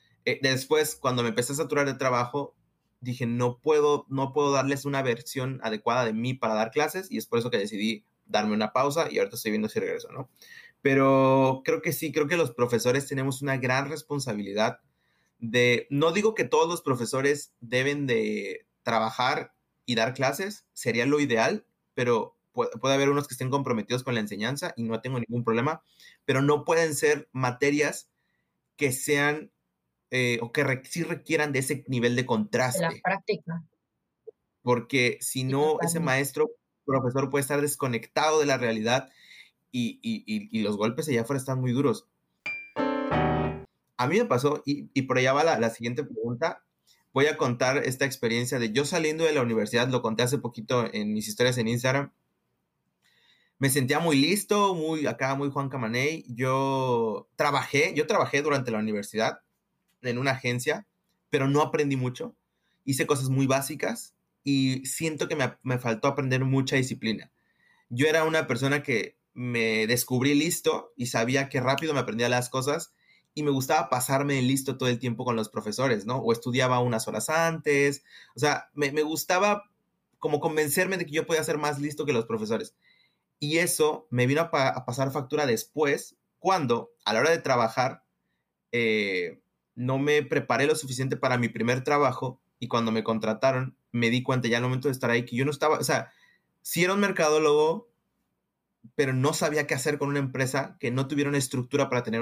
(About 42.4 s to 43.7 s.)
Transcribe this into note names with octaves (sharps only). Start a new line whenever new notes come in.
D7
C4 D4 A4 C#5
D#1 D#2 B2 D#4 D5 F#5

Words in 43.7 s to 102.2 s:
A mí me pasó, y, por allá va la, la, siguiente pregunta, voy a contar esta experiencia de yo saliendo de la universidad, lo conté hace poquito en mis historias en Instagram, me sentía muy listo, muy acá, muy Juan Camaney. Yo trabajé, yo trabajé durante la universidad en una agencia pero no aprendí mucho. Hice cosas muy básicas y siento que me, faltó aprender mucha disciplina. Yo era una persona que me descubrí listo y sabía que rápido me aprendía las cosas y me gustaba pasarme listo todo el tiempo con los profesores, ¿no? O estudiaba unas horas antes, o sea, me, gustaba como convencerme de que yo podía ser más listo que los profesores. Y eso me vino a, pasar factura después, cuando a la hora de trabajar, eh, no me preparé lo suficiente para mi primer trabajo y cuando me contrataron me di cuenta ya al momento de estar ahí que yo no estaba, o sea, sí era un mercadólogo, pero no sabía qué hacer con una empresa que no tuviera una estructura para tener